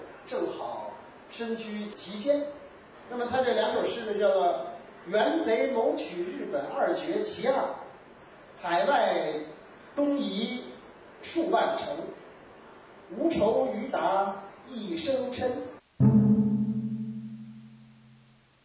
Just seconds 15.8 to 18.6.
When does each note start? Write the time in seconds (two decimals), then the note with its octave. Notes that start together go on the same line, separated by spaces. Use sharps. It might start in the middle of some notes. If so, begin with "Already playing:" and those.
16.00 C3 G#3 A3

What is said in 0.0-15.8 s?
正好身居其间。那么他这两首诗呢，叫做《元贼谋取日本二绝其二，海外东夷数万城，无愁于达一生嗔。